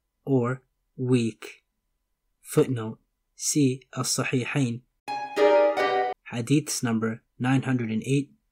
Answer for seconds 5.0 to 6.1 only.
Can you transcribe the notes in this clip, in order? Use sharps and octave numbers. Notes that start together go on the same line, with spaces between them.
G#5
D#4 G4 G#4 A#4 D5
G4 B4 D#5 F#5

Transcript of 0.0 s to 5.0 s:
or weak. Footnote See Al-Sahihain,